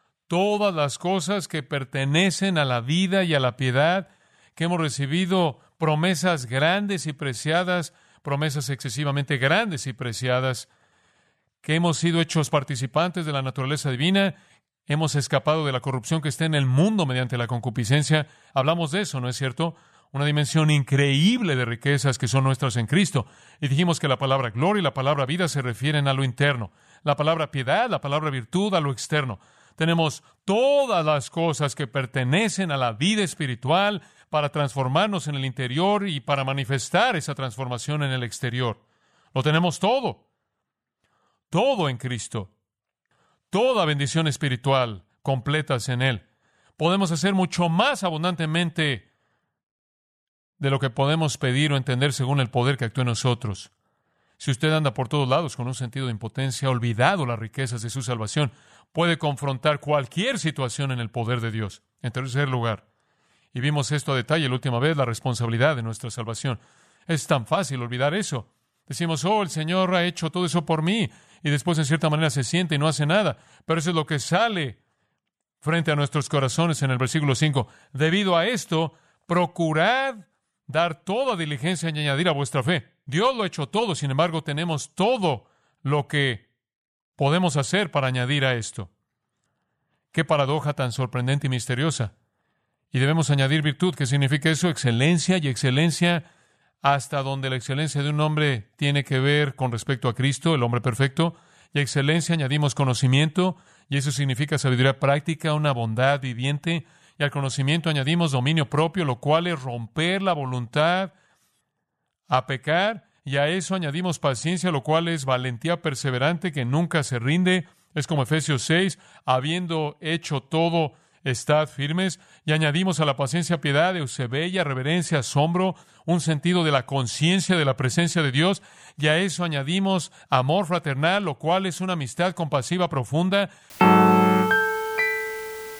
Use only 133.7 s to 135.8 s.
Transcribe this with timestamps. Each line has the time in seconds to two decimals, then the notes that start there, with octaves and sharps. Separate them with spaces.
133.81 G#2 F#3 A4
134.51 G6
134.98 B6 D7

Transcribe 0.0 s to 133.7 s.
todas las cosas que pertenecen a la vida y a la piedad, que hemos recibido promesas grandes y preciadas, promesas excesivamente grandes y preciadas, que hemos sido hechos participantes de la naturaleza divina Hemos escapado de la corrupción que está en el mundo mediante la concupiscencia. Hablamos de eso, ¿no es cierto? Una dimensión increíble de riquezas que son nuestras en Cristo. Y dijimos que la palabra gloria y la palabra vida se refieren a lo interno. La palabra piedad, la palabra virtud a lo externo. Tenemos todas las cosas que pertenecen a la vida espiritual para transformarnos en el interior y para manifestar esa transformación en el exterior. Lo tenemos todo. Todo en Cristo toda bendición espiritual completas en Él. Podemos hacer mucho más abundantemente de lo que podemos pedir o entender según el poder que actúa en nosotros. Si usted anda por todos lados con un sentido de impotencia, olvidado las riquezas de su salvación, puede confrontar cualquier situación en el poder de Dios. En tercer lugar, y vimos esto a detalle la última vez, la responsabilidad de nuestra salvación. Es tan fácil olvidar eso. Decimos, oh, el Señor ha hecho todo eso por mí y después en cierta manera se siente y no hace nada. Pero eso es lo que sale frente a nuestros corazones en el versículo 5. Debido a esto, procurad dar toda diligencia y añadir a vuestra fe. Dios lo ha hecho todo, sin embargo, tenemos todo lo que podemos hacer para añadir a esto. Qué paradoja tan sorprendente y misteriosa. Y debemos añadir virtud, ¿qué significa eso? Excelencia y excelencia hasta donde la excelencia de un hombre tiene que ver con respecto a Cristo, el hombre perfecto, y a excelencia añadimos conocimiento, y eso significa sabiduría práctica, una bondad viviente, y al conocimiento añadimos dominio propio, lo cual es romper la voluntad a pecar, y a eso añadimos paciencia, lo cual es valentía perseverante que nunca se rinde. Es como Efesios 6, habiendo hecho todo, estad firmes, y añadimos a la paciencia piedad, eusebella, reverencia, asombro, un sentido de la conciencia de la presencia de Dios, y a eso añadimos amor fraternal, lo cual es una amistad compasiva profunda,